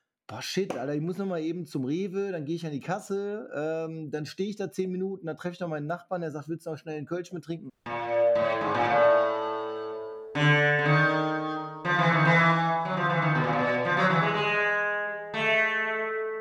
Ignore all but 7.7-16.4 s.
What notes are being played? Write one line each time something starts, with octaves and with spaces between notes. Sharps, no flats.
A#2
A2
G#2
A#2
A2
D3
D3
D#3
F3
E3
D#3
E3
F#3
F3
E3
D#3
B2
A#2
B2
F3
F#3
E3
G#3
G#3
A3